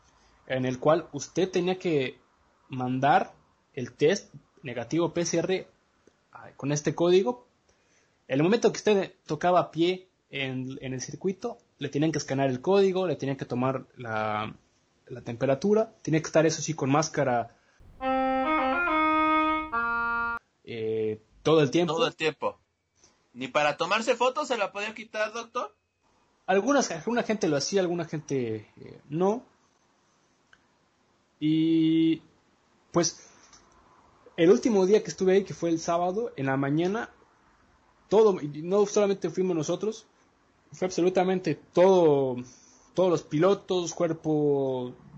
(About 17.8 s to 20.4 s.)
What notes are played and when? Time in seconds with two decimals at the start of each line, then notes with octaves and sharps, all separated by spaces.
18.02 C4
18.45 D#4
18.59 C4
18.73 F4
18.88 D#4
19.73 A#3